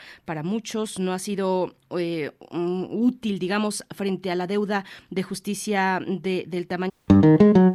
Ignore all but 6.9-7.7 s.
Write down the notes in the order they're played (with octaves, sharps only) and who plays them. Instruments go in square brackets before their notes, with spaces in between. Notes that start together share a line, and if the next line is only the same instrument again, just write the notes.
[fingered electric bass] G2
D#3
G#3
F#3